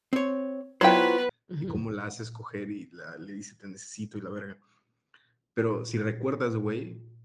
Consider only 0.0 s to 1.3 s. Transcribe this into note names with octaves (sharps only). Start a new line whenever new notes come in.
C4 C#5
F#3 B3 E4 F4 B4 C5 G5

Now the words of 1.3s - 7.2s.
y cómo la hace escoger y le dice te necesito y la verga. Pero si recuerdas, güey,